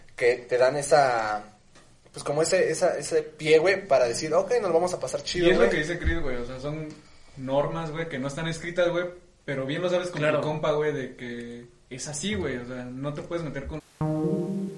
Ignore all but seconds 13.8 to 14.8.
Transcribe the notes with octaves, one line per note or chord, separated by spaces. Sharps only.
D#3
F3
G3
F3
G3